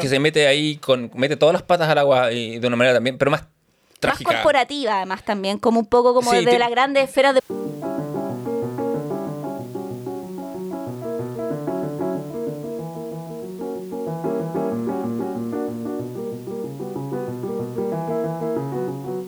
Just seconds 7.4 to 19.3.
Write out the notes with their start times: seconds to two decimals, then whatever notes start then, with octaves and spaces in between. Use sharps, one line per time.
7.50 G3 A#3 D4
7.66 D3
7.82 G3 C#4 E4
7.98 D3
8.14 G3 C#4 E4
8.29 B2
8.45 A#3 C#4
8.62 B2
8.78 A#3 C#4
8.94 D3
9.10 G3 C#4 E4
9.27 D3
9.42 G3 C#4 E4
9.58 B2
9.75 G3 C#4 F#4
9.90 B2
10.06 G3 C#4 F#4
10.23 F#3
10.38 C#4 E4
10.54 F#3
10.71 C#4 E4
10.86 B2
11.02 A#3 E4
11.19 B2
11.35 A#3 E4
11.50 D3
11.67 F#3 C#4 E4
11.82 D3
11.99 F#3 C#4 E4
12.15 D3
12.30 A#3 E4
12.47 D3
12.63 A#3 E4
12.79 E3
12.95 A#3 E4
13.11 E3
13.27 A#3 E4
13.42 F#3
13.58 A#3 C#4 F#4
13.75 F#3
13.91 A#3 C#4 F#4
14.07 E3
14.23 G3 A#3 C#4 E4
14.40 E3
14.54 G3 A#3 C#4 E4
14.72 A#2
14.87 G3 C#4 F#4
15.03 A#2
15.19 G3 C#4 F#4
15.35 A#2
15.52 A#3 D4 F#4
15.68 A#2
15.83 A#3 D4 F#4
15.99 B2
16.15 G3 A#3
16.32 B2
16.47 G3 A#3
16.64 C#3
16.80 G3 B3 F#4
16.96 C#3
17.11 G3 B3 F#4
17.28 B2
17.43 G3 A#3
17.59 B2
17.75 G3 A#3
17.92 E3
18.07 A#3 E4
18.24 E3
18.40 A#3 E4
18.56 C#3
18.72 F#3 B3 F#4
18.88 C#3
19.04 F#3 B3 F#4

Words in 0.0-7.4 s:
que se mete ahí, con mete todas las patas al agua y de una manera también, pero más trágica. Más corporativa, además, también, como un poco como Sí, desde te- las grandes esferas de